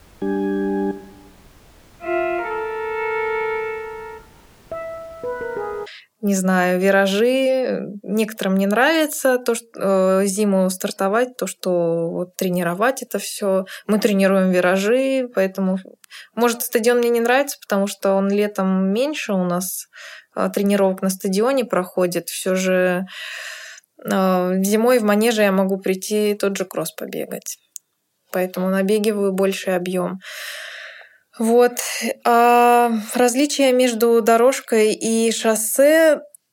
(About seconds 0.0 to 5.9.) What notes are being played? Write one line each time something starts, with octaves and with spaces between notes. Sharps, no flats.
G3 D4 G4 G#5
F4 E5
A4 A#4
E5
B4
A#4
G#4